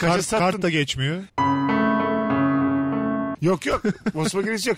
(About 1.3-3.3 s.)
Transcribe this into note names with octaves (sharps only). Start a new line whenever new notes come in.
C#3 B5
A3
A3
C#3
C#3
A3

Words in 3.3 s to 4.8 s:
Yok yok. Bosma girişi yok.